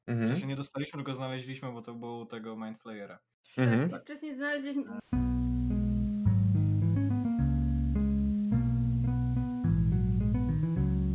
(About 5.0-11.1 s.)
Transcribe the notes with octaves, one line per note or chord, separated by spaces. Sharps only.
B1 B2 B3
G#3
G#1 G#2 F#3
D#3
E3
C#4
B3
A#3
C#2 C#3
G#3
B1 B2 A#3
A#3
B3
B3
A#1 G#2 E3
F#3
G#3
B3
D#3
E3
C#2 C#3 F#3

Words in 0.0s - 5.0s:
Mhm. sensie nie dostaliśmy, tylko znaleźliśmy, bo to było u tego Mindflayera. Mhm. tak, wcześniej znaleźliśmy, A.